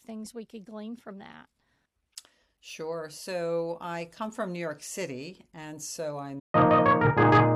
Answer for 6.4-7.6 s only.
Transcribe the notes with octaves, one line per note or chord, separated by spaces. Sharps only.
F3 A#3 D#4 D#5
D#5
C#5
A#4
A#2 G#3 D#4 G#4
G#4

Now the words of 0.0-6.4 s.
things we could glean from that? Sure. So I come from New York City, and so I'm